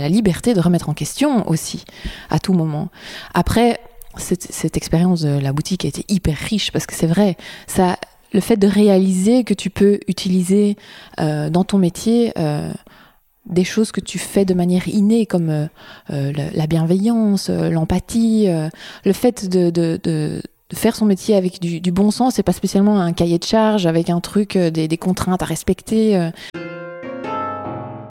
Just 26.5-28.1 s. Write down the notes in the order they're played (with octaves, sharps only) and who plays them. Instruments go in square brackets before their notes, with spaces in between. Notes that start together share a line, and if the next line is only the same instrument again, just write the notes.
[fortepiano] E3 [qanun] F4 C5
[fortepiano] A#2 C4 C#5 [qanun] A#4
[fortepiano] G2 C3 [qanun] G#3 A4
[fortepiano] C2 A2 F#4